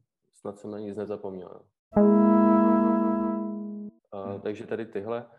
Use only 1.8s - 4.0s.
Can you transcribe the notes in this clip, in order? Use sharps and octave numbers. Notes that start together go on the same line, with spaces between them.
G#3 A#3 E4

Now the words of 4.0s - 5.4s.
Hmm. Takže tady tyhle.